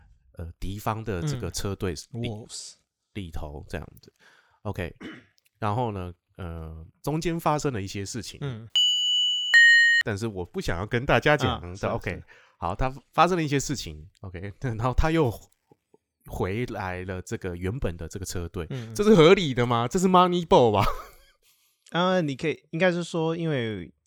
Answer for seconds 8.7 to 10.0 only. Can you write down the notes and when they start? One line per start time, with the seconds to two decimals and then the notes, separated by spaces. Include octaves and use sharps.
8.76 F#7
9.54 A#6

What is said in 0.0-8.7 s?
呃敌方的这个嗯车队里、Wolves，里头这样子，OK，然后呢，呃，中间发生了一些事情，嗯。